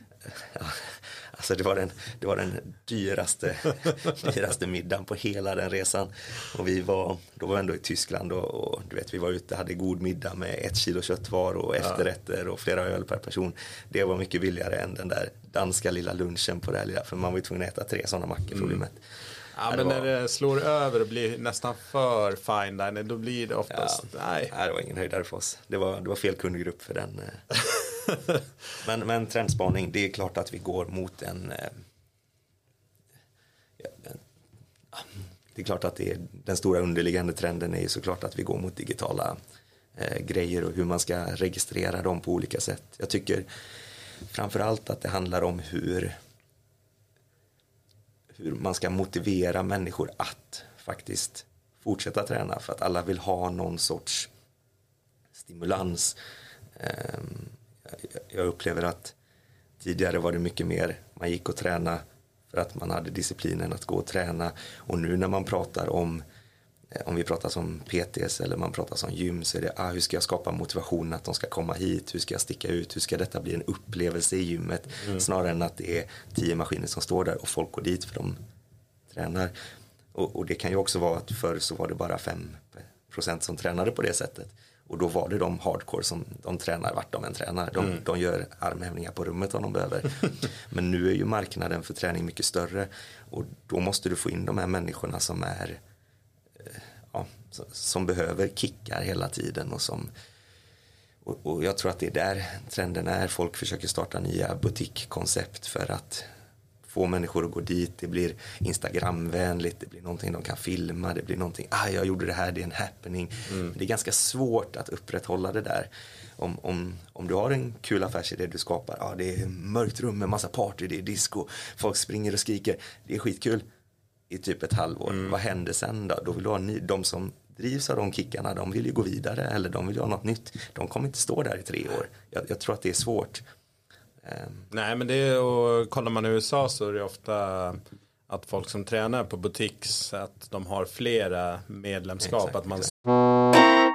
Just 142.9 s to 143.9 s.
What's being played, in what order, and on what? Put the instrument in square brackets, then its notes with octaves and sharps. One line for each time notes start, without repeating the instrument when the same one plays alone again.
[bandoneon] B2
[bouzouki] A#3 C4 E4 [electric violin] A#5 C#6